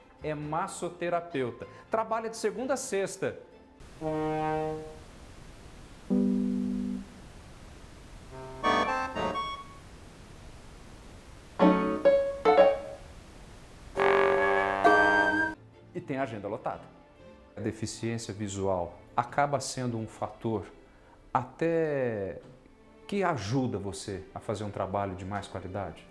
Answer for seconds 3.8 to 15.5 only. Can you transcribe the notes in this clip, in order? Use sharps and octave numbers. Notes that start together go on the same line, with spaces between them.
D#3
G3 B3
C3
G2 A3 B3 D#4 D5 C#6
C4 C5 A5
D#2 G#2 F#3 A3 D#4 A#5
C#6
F#3 A3 C#4 D#4
C#5
A4 F#5
C#5 D#5 G5
F#1 G4 C#5
G2
D#4 G#4 F5 G6